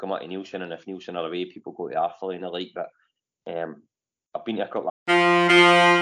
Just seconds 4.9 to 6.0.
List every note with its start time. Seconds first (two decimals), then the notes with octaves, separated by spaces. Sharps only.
5.08 F3
5.49 F3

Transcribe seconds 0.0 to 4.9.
come out to Neilston, and if Neilston are away, people go to Arthurlie and the like. But um, I've been to a couple